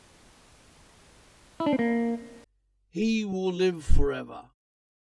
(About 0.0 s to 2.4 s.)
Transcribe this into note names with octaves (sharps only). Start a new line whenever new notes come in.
E4
D4
C4
A#3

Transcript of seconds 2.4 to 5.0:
he will live forever.